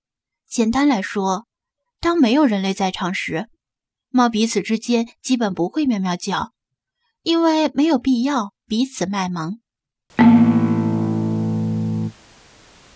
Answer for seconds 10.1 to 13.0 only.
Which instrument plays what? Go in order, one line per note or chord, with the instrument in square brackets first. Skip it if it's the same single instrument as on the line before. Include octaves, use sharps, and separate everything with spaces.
[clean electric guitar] A2 E3 [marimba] A#3 B3